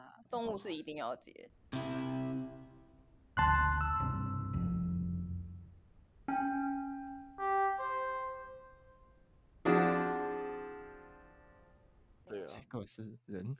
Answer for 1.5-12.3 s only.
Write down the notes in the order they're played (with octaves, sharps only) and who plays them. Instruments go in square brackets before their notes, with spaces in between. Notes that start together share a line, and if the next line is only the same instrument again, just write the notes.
[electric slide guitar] C3 E4
[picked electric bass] F#1 D2 [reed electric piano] A5 C6 F#6
[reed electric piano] E6
[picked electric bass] B1 G2 C3
F#1 C2 F2
[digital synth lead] C#4 [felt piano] G5
[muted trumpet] G4
C5
[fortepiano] F3 C4 D4 [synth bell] E4 F#4 F#5 [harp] G#4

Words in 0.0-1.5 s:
动物是一定要结。